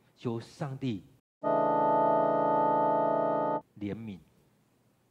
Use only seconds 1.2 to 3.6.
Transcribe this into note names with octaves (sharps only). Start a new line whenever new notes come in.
C#3 E3 A3 D4 D#5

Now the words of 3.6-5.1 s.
怜悯。